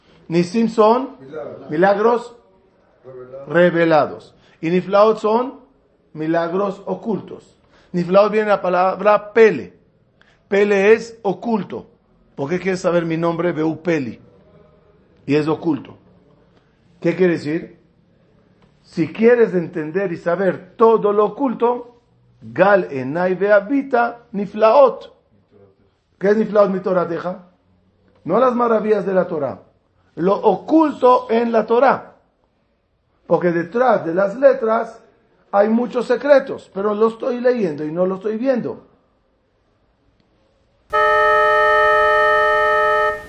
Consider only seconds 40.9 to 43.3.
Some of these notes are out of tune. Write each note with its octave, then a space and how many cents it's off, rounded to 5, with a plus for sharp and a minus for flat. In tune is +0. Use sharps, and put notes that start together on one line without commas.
A4 -45 D#5 -35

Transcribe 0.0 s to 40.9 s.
Nisim son Milagros. Revelados. Y Niflaot son milagros ocultos. Niflaot viene la palabra Pele. Pele es oculto. ¿Por qué quieres saber mi nombre? Veu Peli. Y es oculto. ¿Qué quiere decir? Si quieres entender y saber todo lo oculto, Gal enai ve'abita niflaot. ¿Qué es niflaot mi Torah? No las maravillas de la Torah. Lo oculto en la Torah. Porque detrás de las letras hay muchos secretos, pero lo estoy leyendo y no lo estoy viendo.